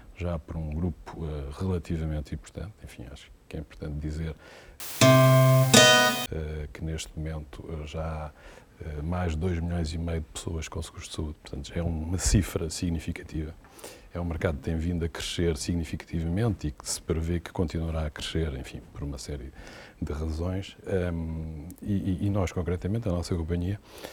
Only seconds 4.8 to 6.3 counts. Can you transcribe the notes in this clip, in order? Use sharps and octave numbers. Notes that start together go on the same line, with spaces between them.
C3
B3 D#5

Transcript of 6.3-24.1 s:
que neste momento já há mais de 2 milhões e meio de pessoas com seguros de saúde, portanto é uma cifra significativa. É um mercado que tem vindo a crescer significativamente e que se prevê que continuará a crescer, enfim, por uma série de razões. Um, e, e, nós, concretamente, a nossa companhia,